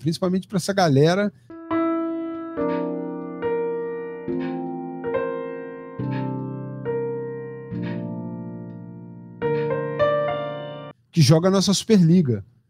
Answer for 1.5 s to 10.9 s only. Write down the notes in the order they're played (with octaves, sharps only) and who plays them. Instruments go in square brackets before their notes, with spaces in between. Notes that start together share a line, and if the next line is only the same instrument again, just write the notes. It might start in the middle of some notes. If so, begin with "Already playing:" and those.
Already playing: [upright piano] E4
E4
[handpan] F3 C4 E4 A#4 [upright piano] D4
[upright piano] A#4
[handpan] E3 A3 C4 F4
[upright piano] A#4
C5
[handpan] C3 E3 G3 D4 A4
[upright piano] A#4
[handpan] A#2 F3 A3 D4
[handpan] D3 A3 D4 [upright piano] A#4
[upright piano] C5
D5
F5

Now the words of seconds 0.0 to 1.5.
Principalmente para essa galera